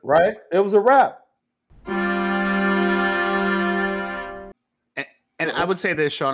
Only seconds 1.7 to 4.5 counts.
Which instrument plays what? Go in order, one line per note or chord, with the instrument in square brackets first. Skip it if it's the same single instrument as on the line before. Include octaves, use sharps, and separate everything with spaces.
[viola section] G3 C4 F4 D5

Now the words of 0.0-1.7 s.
Right? It was a wrap.